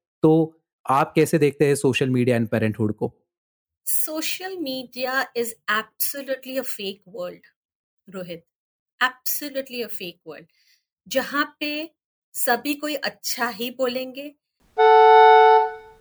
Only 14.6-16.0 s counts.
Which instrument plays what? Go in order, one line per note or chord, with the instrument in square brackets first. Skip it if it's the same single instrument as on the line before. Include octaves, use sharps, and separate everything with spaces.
[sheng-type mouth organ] A4 F#5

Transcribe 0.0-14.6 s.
तो आप कैसे देखते हैं सोशल मीडिया एंड पेरेंटहुड को? Social media is absolutely a fake world Rohit absolutely a fake world जहाँ पे सभी कोई अच्छा ही बोलेंगे,